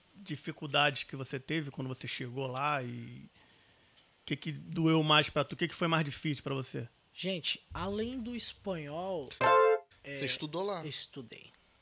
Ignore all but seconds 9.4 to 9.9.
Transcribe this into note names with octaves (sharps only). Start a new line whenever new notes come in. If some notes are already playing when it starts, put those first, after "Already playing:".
A4 C5 F5